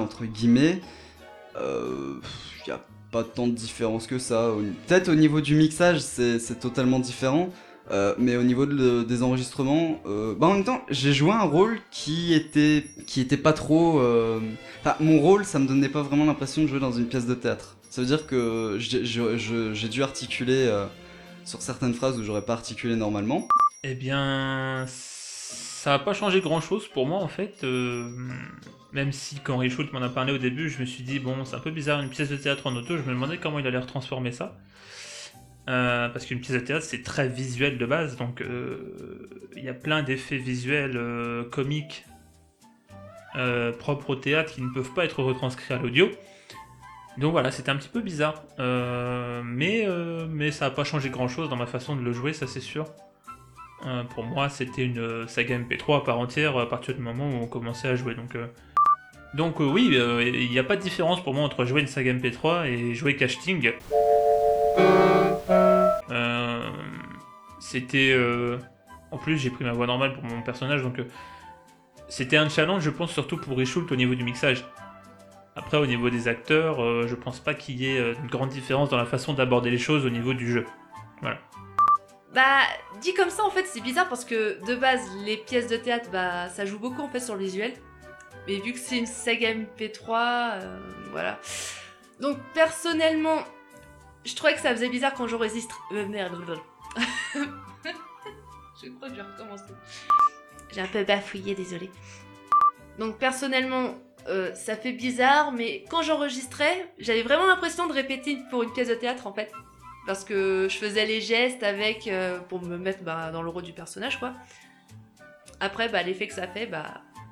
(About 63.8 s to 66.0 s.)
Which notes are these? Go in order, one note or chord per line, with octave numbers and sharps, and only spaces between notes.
A4 D5 F5
D#3 F3 F#3 G4
F#3 D#5 E5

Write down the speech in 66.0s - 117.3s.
Euh, c'était... En plus, j'ai pris ma voix normale pour mon personnage, donc c'était un challenge, je pense, surtout pour Richult au niveau du mixage. Après, au niveau des acteurs, je pense pas qu'il y ait une grande différence dans la façon d'aborder les choses au niveau du jeu. Voilà. Bah, dit comme ça, en fait, c'est bizarre parce que de base, les pièces de théâtre, bah, ça joue beaucoup en fait sur le visuel. Mais vu que c'est une saga MP3, euh, voilà. Donc personnellement, je trouvais que ça faisait bizarre quand j'enregistre. Euh, merde. je crois que je vais recommencer. J'ai un peu bafouillé, désolé. Donc personnellement, euh, ça fait bizarre, mais quand j'enregistrais, j'avais vraiment l'impression de répéter pour une pièce de théâtre en fait. Parce que je faisais les gestes avec euh, pour me mettre bah, dans le rôle du personnage quoi. Après, bah, l'effet que ça fait, bah,